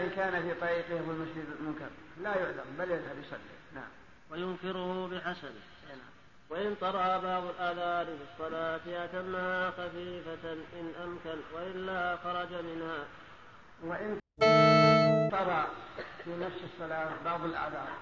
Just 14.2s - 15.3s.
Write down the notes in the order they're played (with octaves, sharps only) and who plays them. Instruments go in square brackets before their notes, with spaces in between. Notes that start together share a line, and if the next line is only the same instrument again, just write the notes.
[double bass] D#3 A3 [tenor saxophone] A4 [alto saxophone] E5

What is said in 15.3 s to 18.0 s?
طرأ في نفس الصلاة بعض الأعذار